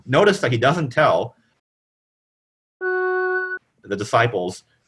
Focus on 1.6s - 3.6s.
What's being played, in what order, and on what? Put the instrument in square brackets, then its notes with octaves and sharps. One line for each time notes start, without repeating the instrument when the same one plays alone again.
[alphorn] F#4 [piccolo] F#6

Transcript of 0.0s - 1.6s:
Notice that he doesn't tell